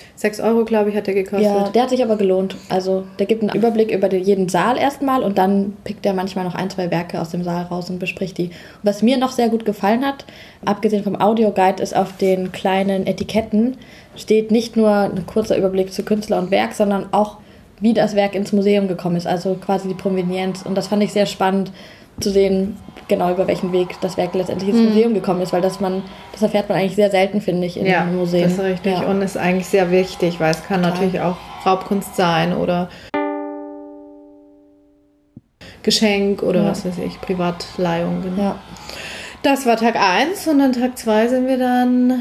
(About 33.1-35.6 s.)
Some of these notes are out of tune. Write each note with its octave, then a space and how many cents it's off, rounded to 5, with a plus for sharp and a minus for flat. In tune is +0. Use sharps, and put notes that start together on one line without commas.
D4 +0 G4 +30